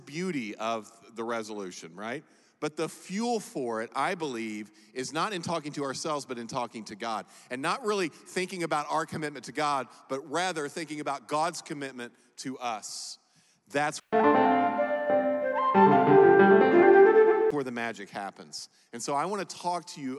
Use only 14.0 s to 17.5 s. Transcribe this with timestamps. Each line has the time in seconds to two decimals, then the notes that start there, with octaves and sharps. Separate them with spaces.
14.13 A3 F5
14.20 A5
14.23 D4 C6
14.35 C4 A5
14.45 F5
14.78 D5
15.10 C4
15.42 C5
15.55 A5
15.58 C6
15.74 G3 A5
15.86 D3
15.91 C3 F5
16.07 D3 G4
16.23 F3
16.39 G3
16.51 A3
16.61 C4
16.71 D4 F4
16.82 G4
16.93 G4
17.04 A4
17.15 A4
17.26 F4
17.31 A4